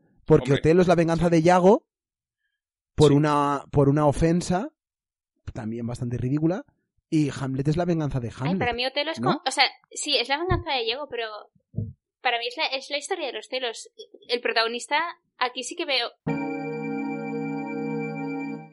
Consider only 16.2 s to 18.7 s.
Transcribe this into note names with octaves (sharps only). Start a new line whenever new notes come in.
D#3 A3 C#4 A#4 G5 D7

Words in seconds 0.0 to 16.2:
Porque Hombre, Otelo es la venganza de Yago por Sí. una, por una ofensa, también bastante ridícula, y Hamlet es la venganza de Ay, Hamlet. para mí Otelo es ¿no? como... O sea, sí, es la venganza de Diego, pero para mí es la, es la historia de los celos. El protagonista, aquí sí que veo...